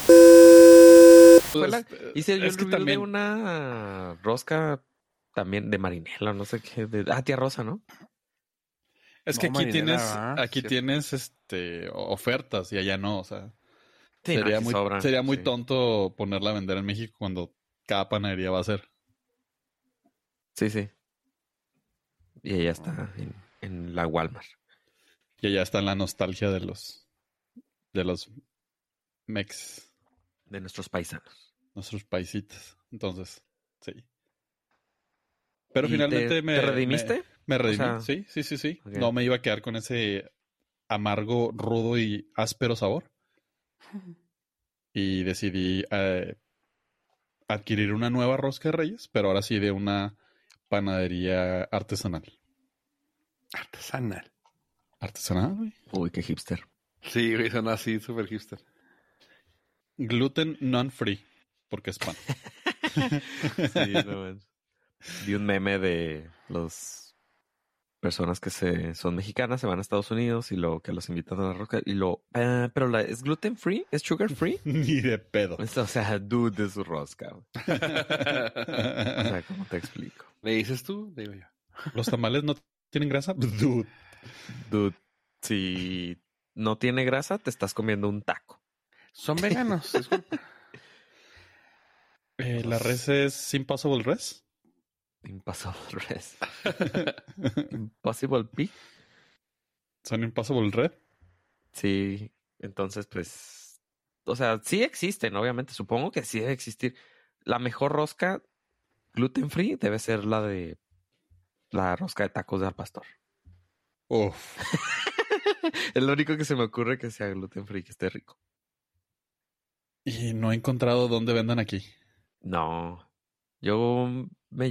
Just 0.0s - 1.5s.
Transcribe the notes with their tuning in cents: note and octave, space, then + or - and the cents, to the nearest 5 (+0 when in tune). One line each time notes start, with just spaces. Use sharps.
E4 +40 C5 -40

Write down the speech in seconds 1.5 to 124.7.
pues fue la- Hice yo es que también de una rosca también de marinela, no sé qué. De, ah, tía Rosa, ¿no? es que No, aquí marinera, tienes, ¿verdad? aquí Sí. tienes este ofertas y allá no, o sea, Sí, sería muy, sobran, sería muy sí. tonto ponerla a vender en México cuando cada panadería va a ser. Sí, sí. Y ella está en, en la Walmart. Y allá está la nostalgia de los de los mex, De nuestros paisanos. nuestros paisitas. Entonces, sí. Pero ¿Y finalmente te- me te redimiste? Me, me redimí. sea, sí, sí, sí, sí. No me iba a quedar con ese amargo, rudo y áspero sabor. Y decidí eh, adquirir una nueva rosca de reyes, pero ahora sí de una panadería artesanal. Artesanal. ¿Artesanal, güey? Uy, qué hipster. Sí, güey, son así, super hipster. Gluten non-free, porque es pan. Sí, no. Vi un meme de los personas que se son mexicanas, se van a Estados Unidos y lo que los invitan a la rosca y lo, "Ah, pero la, es gluten free, es sugar free. Ni de pedo. O sea, dude de su rosca. güey. O sea, ¿cómo te explico? ¿Le dices tú? Digo yo. ¿Los tamales no tienen grasa? Dude. Dude, si no tiene grasa, te estás comiendo un taco. Son veganos, disculpa. Eh, ¿La res es Impossible Res? Impossible res. Impossible pig. ¿Son Impossible Red? Sí, entonces pues, o sea, sí existen, obviamente, supongo que sí debe existir. La mejor rosca gluten free debe ser la de la rosca de tacos de al pastor. Uf. Es lo único que se me ocurre que sea gluten free, que esté rico. Y no he encontrado dónde vendan aquí. No, yo me